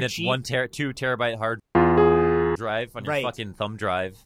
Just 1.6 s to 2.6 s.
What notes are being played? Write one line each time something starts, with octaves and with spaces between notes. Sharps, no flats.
E2 F4
G#4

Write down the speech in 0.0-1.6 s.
it's cheap. one ter- two terabyte hard